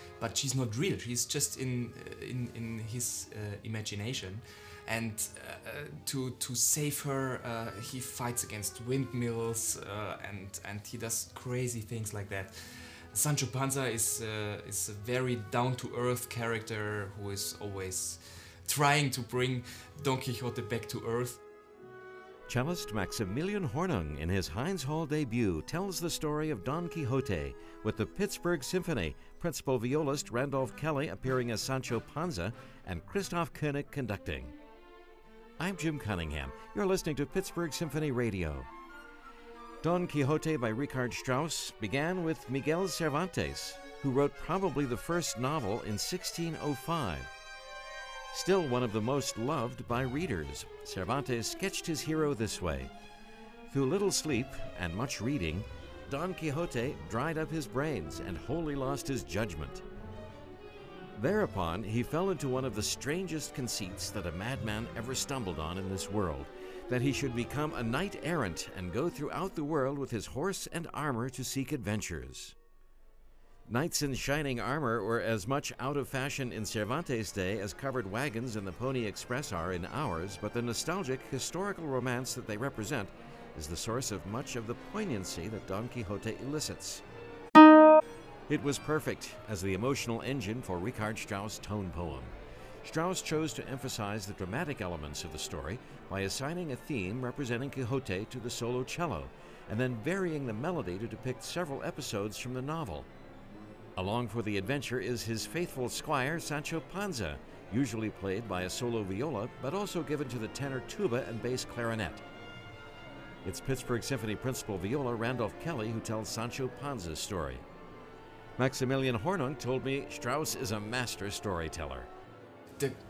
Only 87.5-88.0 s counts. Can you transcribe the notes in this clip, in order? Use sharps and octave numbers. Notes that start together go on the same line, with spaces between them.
D#4